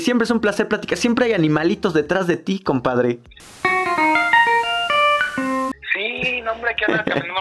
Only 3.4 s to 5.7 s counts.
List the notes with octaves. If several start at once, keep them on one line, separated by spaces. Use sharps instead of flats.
F#4
F4
D#4
F5
A#5
A#4
F5
D5
F#6
C4